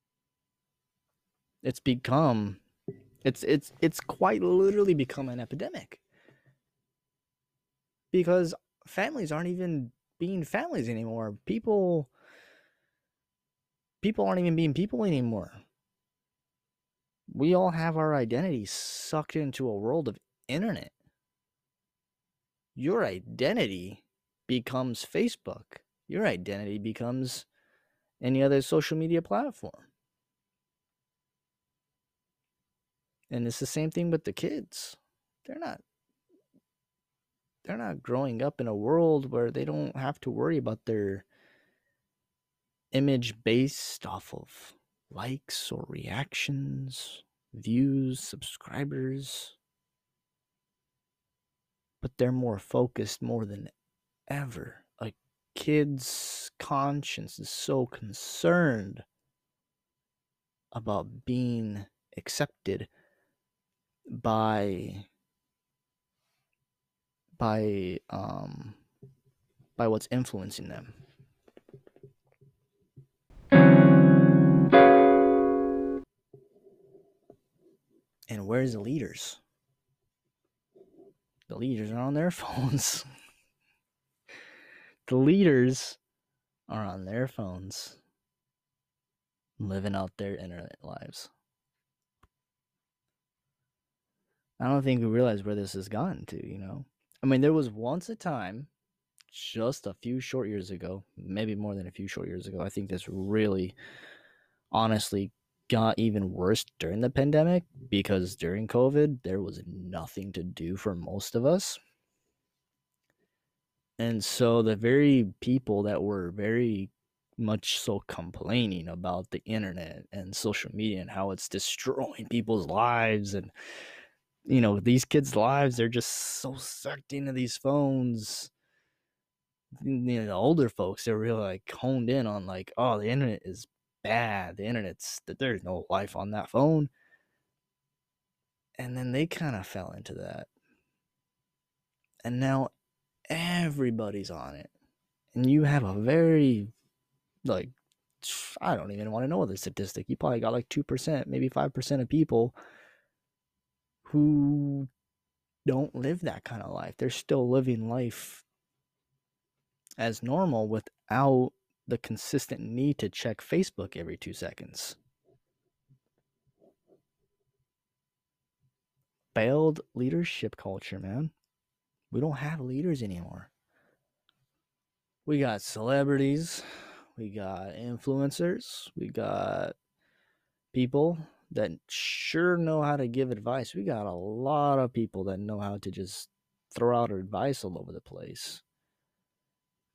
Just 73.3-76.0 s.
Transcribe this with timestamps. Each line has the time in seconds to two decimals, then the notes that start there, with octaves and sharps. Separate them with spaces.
73.52 D3 E3 F#3 C4 C#4
74.72 C#4 F#4 G#4 B4 C#5 F5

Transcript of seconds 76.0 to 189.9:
And where's the leaders? The leaders are on their phones. the leaders are on their phones, living out their internet lives. I don't think we realize where this has gotten to, you know? I mean, there was once a time, just a few short years ago, maybe more than a few short years ago, I think this really honestly got even worse during the pandemic because during COVID, there was nothing to do for most of us. And so the very people that were very much so complaining about the internet and social media and how it's destroying people's lives and you know these kids lives they're just so sucked into these phones you know, the older folks they're really like honed in on like oh the internet is bad. The internet's that there's no life on that phone. And then they kind of fell into that. And now everybody's on it. And you have a very like I don't even want to know the statistic. You probably got like 2%, maybe 5% of people who don't live that kind of life. They're still living life as normal without the consistent need to check Facebook every two seconds. Failed leadership culture, man. We don't have leaders anymore. We got celebrities, we got influencers, we got people that sure know how to give advice. We got a lot of people that know how to just throw out advice all over the place.